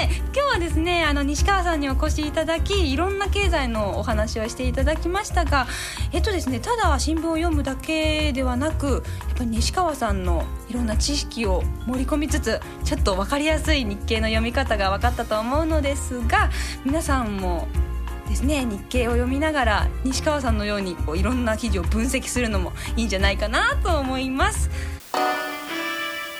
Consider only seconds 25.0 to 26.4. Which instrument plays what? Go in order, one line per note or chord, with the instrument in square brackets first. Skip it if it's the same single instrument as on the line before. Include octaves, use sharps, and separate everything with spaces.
[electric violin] D4 [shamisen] F#4 D#5
[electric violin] E4 D5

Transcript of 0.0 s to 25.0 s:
今日はですねあの西川さんにお越しいただきいろんな経済のお話をしていただきましたがえっとですねただ新聞を読むだけではなくやっぱり西川さんのいろんな知識を盛り込みつつちょっと分かりやすい日経の読み方が分かったと思うのですが皆さんもですね。日経を読みながら西川さんのようにこういろんな記事を分析するのもいいんじゃないかなと思います。